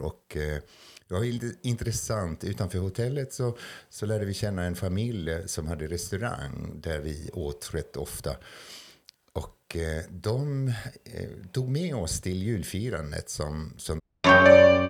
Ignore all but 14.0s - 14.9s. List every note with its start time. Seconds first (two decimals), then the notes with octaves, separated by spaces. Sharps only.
14.24 F#2 C#5 G5
14.46 D5